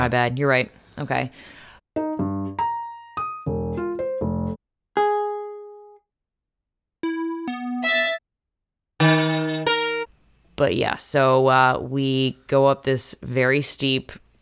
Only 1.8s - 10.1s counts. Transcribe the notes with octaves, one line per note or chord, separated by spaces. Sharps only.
D#4
G2
A#5
D#6
E1
F4
C5
F1
G#4
E4
B3
E5 A6
D#3
A#4